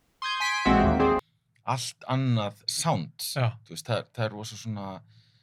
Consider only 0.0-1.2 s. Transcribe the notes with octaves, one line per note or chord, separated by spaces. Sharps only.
C6 D#6 G6 G#6
G#5 C6 B6 D7
A1 A#2 G#3 C4 F#4 E5
D#2 A#2 A#3
C4 G#4 C5 D5